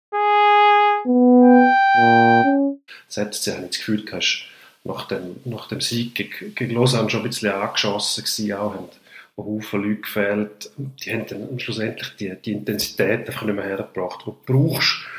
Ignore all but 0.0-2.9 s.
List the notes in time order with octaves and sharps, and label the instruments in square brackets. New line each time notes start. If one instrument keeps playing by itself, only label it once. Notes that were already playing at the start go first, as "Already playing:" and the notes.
[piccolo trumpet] G#4
[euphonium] B3
[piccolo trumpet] G5
[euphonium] A#2
C#4